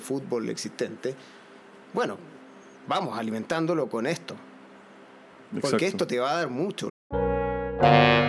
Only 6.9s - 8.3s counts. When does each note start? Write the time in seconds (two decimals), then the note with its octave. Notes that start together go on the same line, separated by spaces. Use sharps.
7.12 B1 C#4 A#4 B4
7.80 G1 A#2 F#4 F5